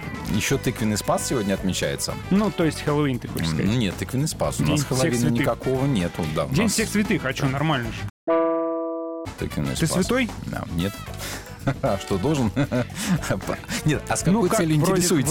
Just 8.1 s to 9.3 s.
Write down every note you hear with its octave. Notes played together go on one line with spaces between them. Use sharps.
E4 B4 E5 B5 D6